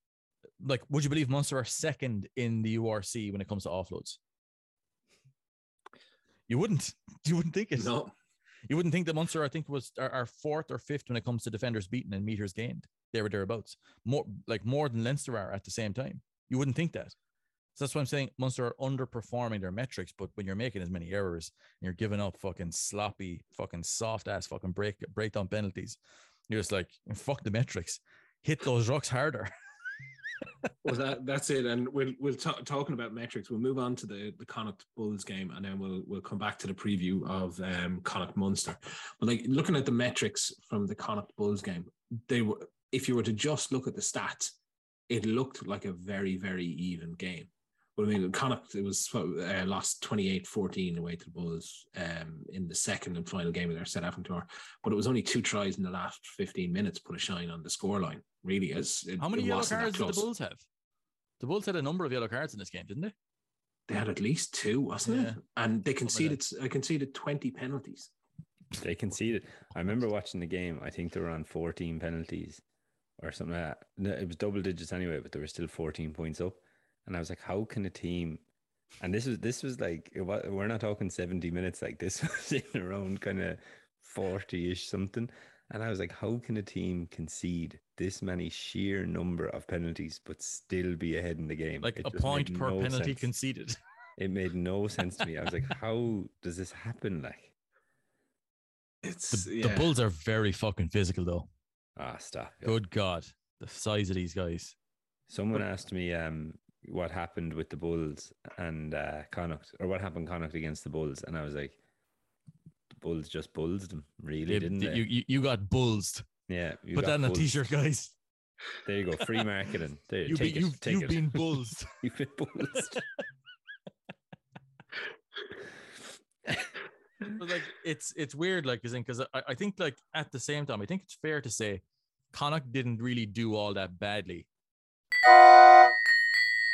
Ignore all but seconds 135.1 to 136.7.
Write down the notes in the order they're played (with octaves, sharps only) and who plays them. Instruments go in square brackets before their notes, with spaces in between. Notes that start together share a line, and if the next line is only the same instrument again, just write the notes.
[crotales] B6
[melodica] F4 B4 D#5 F#5 [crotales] A#6
[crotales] A#6
B6